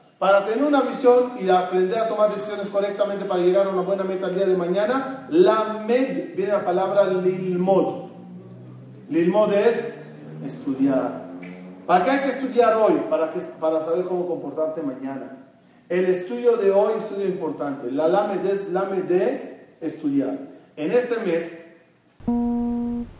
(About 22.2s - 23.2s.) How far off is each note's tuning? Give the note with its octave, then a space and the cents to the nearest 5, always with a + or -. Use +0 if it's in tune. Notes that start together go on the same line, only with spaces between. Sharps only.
A#3 +40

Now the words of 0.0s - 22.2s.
Para tener una visión y aprender a tomar decisiones correctamente para llegar a una buena meta el día de mañana, la med viene la palabra lilmod. Lilmod es estudiar, ¿Para qué hay que estudiar hoy? Para, que, para saber cómo comportarte mañana. El estudio de hoy es estudio importante. La lamed es lamed de estudiar. En este mes,